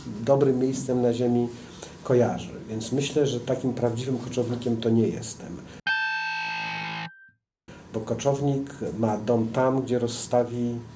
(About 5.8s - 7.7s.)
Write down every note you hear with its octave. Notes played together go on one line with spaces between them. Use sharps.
E3 A5 G6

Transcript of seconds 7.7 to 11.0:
bo koczownik ma dom tam, gdzie rozstawi